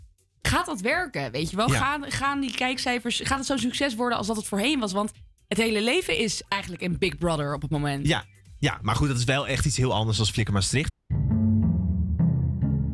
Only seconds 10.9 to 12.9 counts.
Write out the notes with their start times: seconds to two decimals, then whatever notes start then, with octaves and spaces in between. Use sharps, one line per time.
11.10 E1 C2 G#2 D3
11.31 G2 A3
11.62 D1 E2 E3 F#3
12.19 E2 C3 E3 G3
12.61 D1 C#3 G#3 C#4